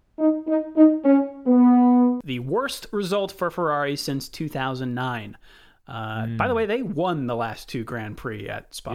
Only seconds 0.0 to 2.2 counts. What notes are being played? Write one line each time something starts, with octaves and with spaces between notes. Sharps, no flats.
D#4
D#4
D#4
C#4
B3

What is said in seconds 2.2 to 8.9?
The worst result for Ferrari since 2009. Uh, By the way, they won the last two Grand Prix at Spa.